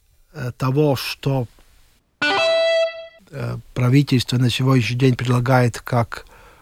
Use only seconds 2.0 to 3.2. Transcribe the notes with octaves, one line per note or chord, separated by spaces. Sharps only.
D4
G4
E5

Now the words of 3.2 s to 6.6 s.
правительство на сегодняшний день предлагает как